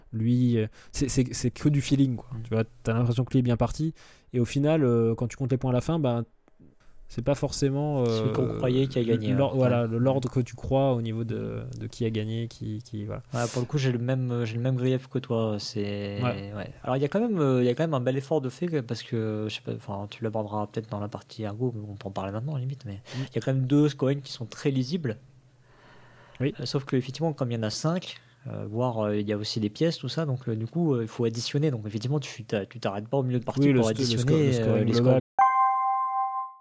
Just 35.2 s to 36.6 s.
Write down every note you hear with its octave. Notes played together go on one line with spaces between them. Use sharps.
G5 C6